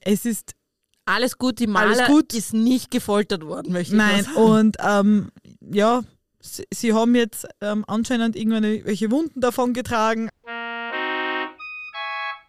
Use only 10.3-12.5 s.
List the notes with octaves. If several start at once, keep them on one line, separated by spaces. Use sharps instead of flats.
A#3
C4 D#4 F#4
D#6
E5 G#5 C#6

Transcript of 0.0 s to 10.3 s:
es ist Alles gut, die Maler gut. ist nicht gefoltert worden, möchte ich Nein, mal sagen. und ähm, ja, sie, sie haben jetzt ähm, anscheinend irgendwelche Wunden davon getragen,